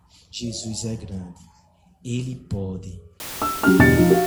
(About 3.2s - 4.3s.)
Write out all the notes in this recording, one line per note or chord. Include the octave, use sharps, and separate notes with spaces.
E6
F#3 C#4 G4 F6
G1 E2 B2 G4 A6 C#7
F3 D#4
F#4 F5